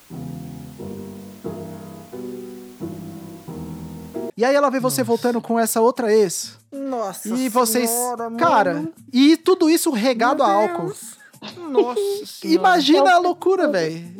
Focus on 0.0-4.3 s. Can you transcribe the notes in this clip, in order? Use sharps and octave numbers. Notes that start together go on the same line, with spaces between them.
E1 E2 C#3
G1 G2 G3 A#3
G2 E3 A#3 E4 G#4
B2 G3 B3
G#1 G2 E3
E1 D#2 D#3
B2 A#3 E4 G4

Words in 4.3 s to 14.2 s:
E aí ela vê você voltando com essa outra ex. Nossa E vocês. senhora, cara, mano. e tudo isso regado Meu a álcool. Deus. Nossa senhora. Imagina a loucura, velho.